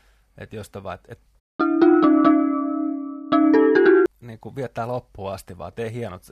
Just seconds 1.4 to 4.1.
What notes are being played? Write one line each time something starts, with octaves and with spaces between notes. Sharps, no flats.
D4 E4
D#4 F4
C#4 D#4
C#4 D#4
C#4 D#4
G4 A4
F4 G4
E4 F#4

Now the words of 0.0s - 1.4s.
että josta vaan, että, että